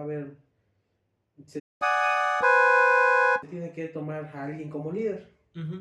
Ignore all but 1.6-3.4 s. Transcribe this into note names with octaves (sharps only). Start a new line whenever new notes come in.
D5 F#5 G#5 D#6
B4 C5 G#5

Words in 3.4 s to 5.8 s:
tiene que tomar a alguien como líder,